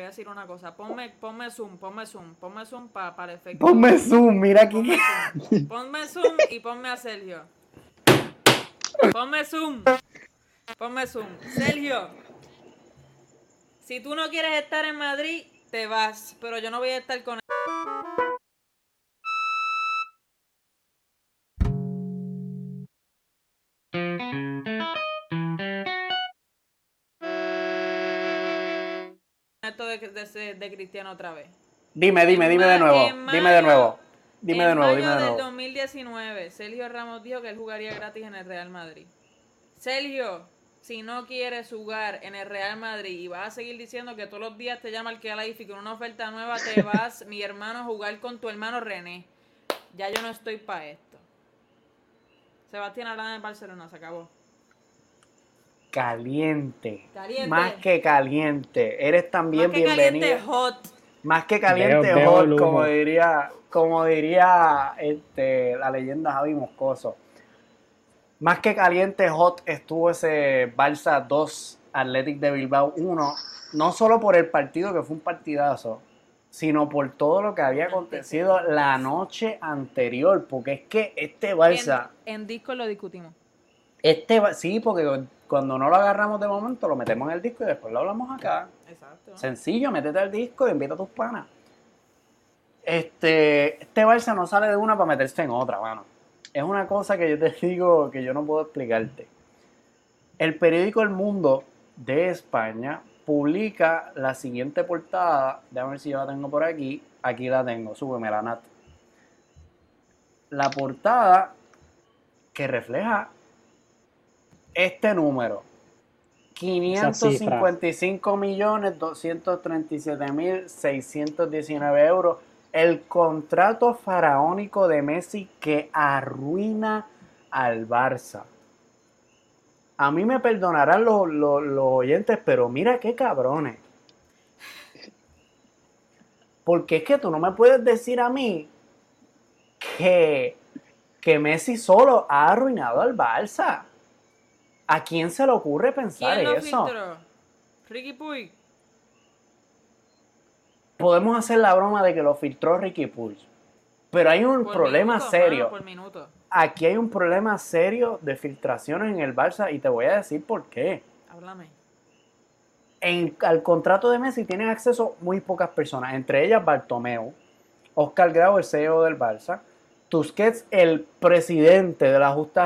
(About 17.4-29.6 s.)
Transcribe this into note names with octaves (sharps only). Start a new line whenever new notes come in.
B4 C#5 D5
E4 D6
C#4 G#4 A4
E4 F4
B4
E6
C#3 F#3
F3
B3
C#3
A3
E4
D#5
E3
G3
F#4
F#5
F#3 E4